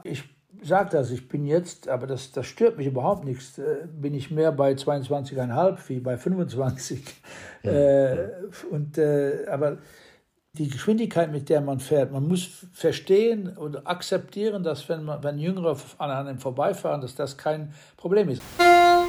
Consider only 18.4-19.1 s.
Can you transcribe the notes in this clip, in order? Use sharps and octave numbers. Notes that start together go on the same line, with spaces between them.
F4